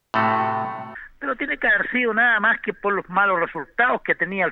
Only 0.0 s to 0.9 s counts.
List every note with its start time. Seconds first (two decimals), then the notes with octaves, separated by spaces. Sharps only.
0.14 A2 C3 A3 F#4